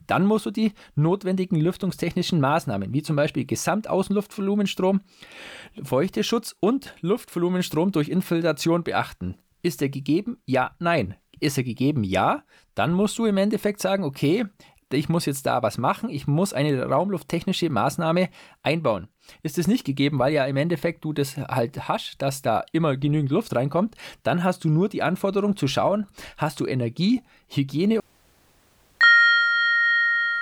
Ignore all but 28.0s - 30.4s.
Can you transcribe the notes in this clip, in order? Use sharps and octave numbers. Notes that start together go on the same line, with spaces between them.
F6 A#6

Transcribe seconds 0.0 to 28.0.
Dann musst du die notwendigen lüftungstechnischen Maßnahmen, wie zum Beispiel Gesamtaußenluftvolumenstrom, Feuchteschutz und Luftvolumenstrom durch Infiltration beachten. Ist er gegeben? Ja, nein. Ist er gegeben? Ja. Dann musst du im Endeffekt sagen, okay, ich muss jetzt da was machen, ich muss eine raumlufttechnische Maßnahme einbauen. Ist es nicht gegeben, weil ja im Endeffekt du das halt hast, dass da immer genügend Luft reinkommt, dann hast du nur die Anforderung zu schauen, hast du Energie, Hygiene